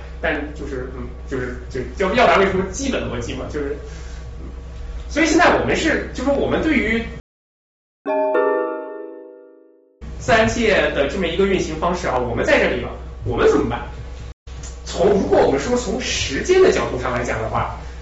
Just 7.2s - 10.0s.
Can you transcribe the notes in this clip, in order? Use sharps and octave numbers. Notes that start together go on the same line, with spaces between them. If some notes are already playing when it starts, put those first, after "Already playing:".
C#4 G4 D#5 A5
E4 G4 G#4 A#4 B4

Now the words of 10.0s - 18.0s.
自然界的这么一个运行方式啊，我们在这里了，我们怎么办？从如果我们说从时间的角度上来讲的话，